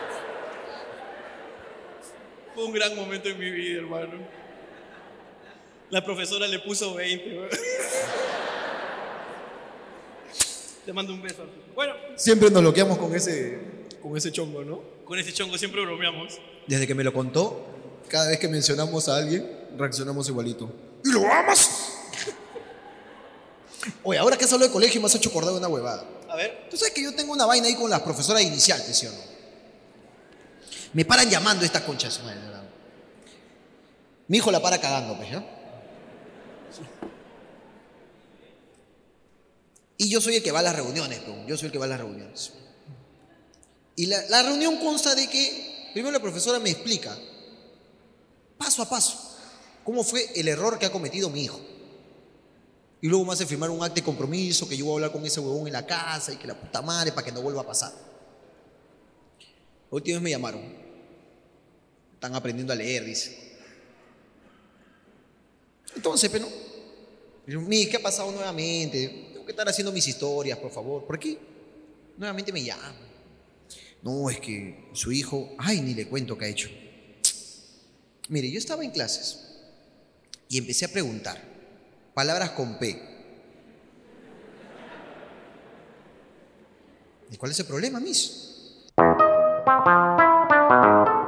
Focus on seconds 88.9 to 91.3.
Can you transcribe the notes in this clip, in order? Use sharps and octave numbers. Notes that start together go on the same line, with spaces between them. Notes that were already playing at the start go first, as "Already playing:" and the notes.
E2
D#5
C4
F3
E4
D4
B2
G#2
A4